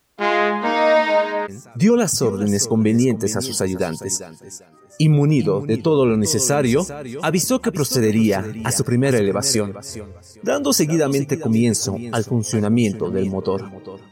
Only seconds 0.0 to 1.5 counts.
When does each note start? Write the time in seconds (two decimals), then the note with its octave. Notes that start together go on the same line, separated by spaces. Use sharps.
0.20 G#3 F4
0.63 A#3 D#4
1.06 G#3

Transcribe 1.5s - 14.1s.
dio las órdenes convenientes a sus ayudantes. Y munido de todo lo necesario, avisó que procedería a su primera elevación, dando seguidamente comienzo al funcionamiento del motor